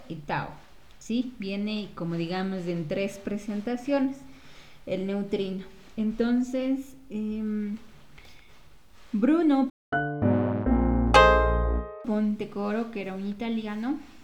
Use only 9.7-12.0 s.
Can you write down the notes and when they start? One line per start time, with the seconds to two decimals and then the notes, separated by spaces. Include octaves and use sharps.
9.92 D3 F5 F#6
10.22 G#2 B2 F#3 D5
10.66 A#1 A#2 C4
11.14 G#4 A4 C5 D#5 D#6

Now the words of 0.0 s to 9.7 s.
y tau. ¿sí? Viene como digamos en tres presentaciones el neutrino. Entonces, em, Bruno